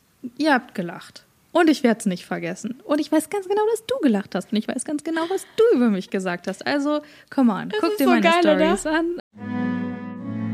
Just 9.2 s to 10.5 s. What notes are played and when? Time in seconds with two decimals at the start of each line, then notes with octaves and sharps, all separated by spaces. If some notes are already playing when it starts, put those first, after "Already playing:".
9.37 G#2 F#3 B3
10.20 A2 F3 C#4